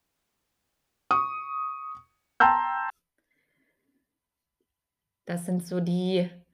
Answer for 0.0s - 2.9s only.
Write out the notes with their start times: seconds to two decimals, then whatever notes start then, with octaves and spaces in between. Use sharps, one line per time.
1.11 C#6 D#6
2.40 G5 A5 A#5 C6 E6 G6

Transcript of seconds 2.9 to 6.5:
Das sind so die